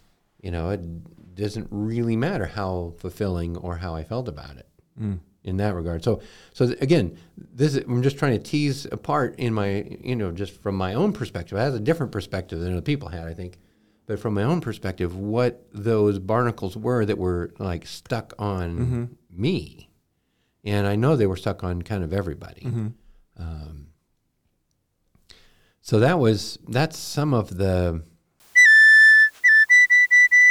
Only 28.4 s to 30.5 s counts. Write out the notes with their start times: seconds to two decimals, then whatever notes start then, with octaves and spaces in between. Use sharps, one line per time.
28.56 B6
28.66 A6
29.44 B6
29.48 A6
29.70 B6
29.90 B6
30.11 B6
30.32 B6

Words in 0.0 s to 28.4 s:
you know, it doesn't really matter how fulfilling or how I felt about it mm. in that regard. So, so again, this is, I'm just trying to tease apart in my, you know, just from my own perspective. It has a different perspective than other people had, I think. But from my own perspective, what those barnacles were that were like stuck on mm-hmm. me, and I know they were stuck on kind of everybody. Um, so that was that's some of the